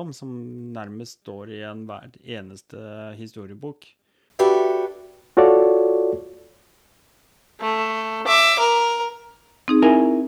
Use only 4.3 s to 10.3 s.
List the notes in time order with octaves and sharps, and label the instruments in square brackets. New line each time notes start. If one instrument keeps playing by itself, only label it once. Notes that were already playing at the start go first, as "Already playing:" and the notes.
[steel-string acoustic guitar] D4 F#4 G4 A4 B4 E5
[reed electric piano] F4 F#4 A4 C#5 D5
[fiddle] A3
E5 D6
A#4
[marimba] C4 D#4 G#4
[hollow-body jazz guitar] E4 A#4 G#5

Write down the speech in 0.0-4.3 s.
om, som nærmest står i enhver eneste historiebok.